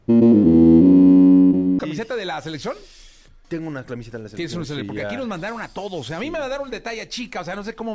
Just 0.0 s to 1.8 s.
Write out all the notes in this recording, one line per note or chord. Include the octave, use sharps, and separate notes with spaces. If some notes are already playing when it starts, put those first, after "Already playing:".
A#2
A#2
G#2
E2
F#2
F#2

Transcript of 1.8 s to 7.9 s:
camiseta de la selección? Tengo una camiseta de la Tienes selección. una selección, sí, porque ya. aquí nos mandaron a todos. O sea, a mí me mandaron el detalle a chica, o sea, no sé cómo